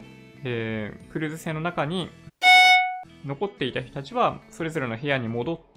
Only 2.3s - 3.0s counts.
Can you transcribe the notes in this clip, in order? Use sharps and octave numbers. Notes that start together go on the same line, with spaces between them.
F#5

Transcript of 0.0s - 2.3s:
えー、クルーズ船の中に